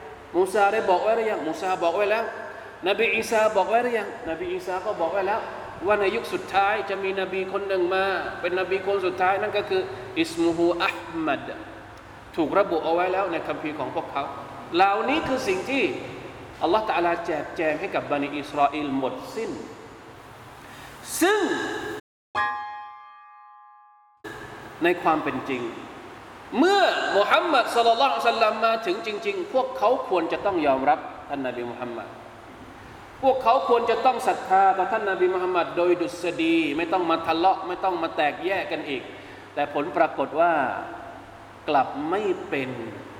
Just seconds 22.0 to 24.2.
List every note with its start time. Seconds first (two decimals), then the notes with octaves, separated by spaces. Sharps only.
22.35 G#5 C6 D6 G#6 A#6